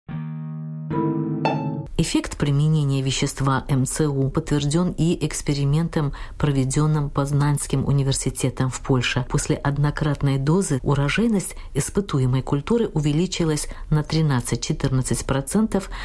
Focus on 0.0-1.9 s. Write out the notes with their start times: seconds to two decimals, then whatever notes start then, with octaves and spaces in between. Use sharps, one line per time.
0.09 D#3 A#3
0.91 G#2 D3 D#3 A3 C4 E4 A#4 B5
1.45 C#3 G#5 A5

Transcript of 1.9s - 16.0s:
Эффект применения вещества МЦУ подтвержден и экспериментом, проведенным Познанским университетом в Польше. После однократной дозы урожайность испытуемой культуры увеличилась на 13-14%,